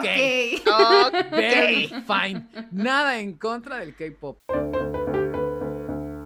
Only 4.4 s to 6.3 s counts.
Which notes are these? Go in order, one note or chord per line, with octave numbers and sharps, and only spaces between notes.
C5
D2 D5
C5
D2
B4
D2
G4
D2 B4
D2
D2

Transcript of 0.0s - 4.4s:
Ok. Very fine. Nada en contra del K-pop.